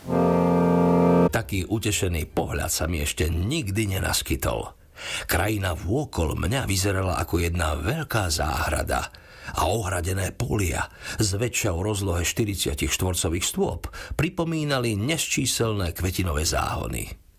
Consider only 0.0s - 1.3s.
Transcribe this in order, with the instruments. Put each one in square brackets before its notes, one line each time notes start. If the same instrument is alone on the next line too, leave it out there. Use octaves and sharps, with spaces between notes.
[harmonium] F2 C3 F3 A#3